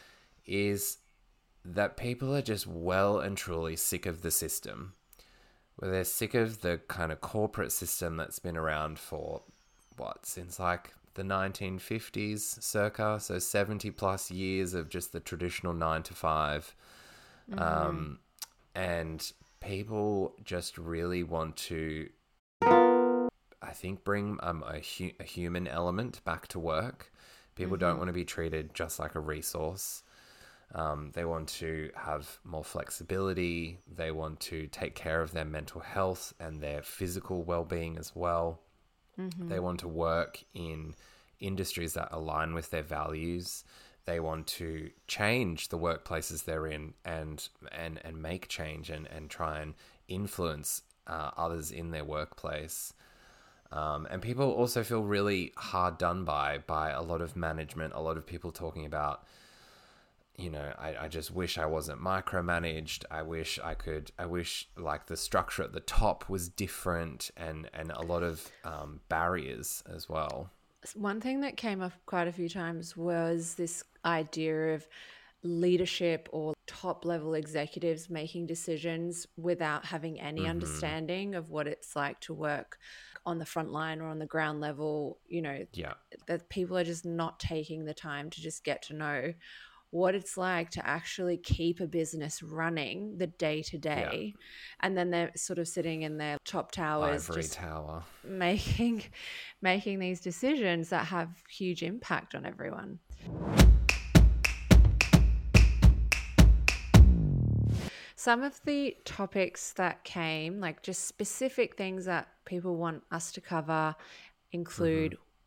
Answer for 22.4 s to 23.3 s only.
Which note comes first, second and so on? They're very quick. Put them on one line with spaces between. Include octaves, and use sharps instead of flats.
A#4 B3 F4